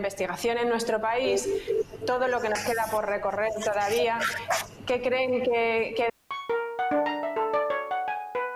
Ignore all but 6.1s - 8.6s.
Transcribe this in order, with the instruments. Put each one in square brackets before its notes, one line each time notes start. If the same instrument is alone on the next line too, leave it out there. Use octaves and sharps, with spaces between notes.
[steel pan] C#6
A#4
F#5
D4
A#5
E5
A4
D5
C#5
F#5
G#5
B4